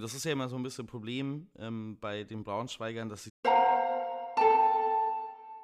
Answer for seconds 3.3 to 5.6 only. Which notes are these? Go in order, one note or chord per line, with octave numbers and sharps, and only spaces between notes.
C5 F5 F#5 A#5
A4 G5 A5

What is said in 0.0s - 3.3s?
Das ist ja immer so ein bisschen ein Problem ähm, bei den Braunschweigern, dass sie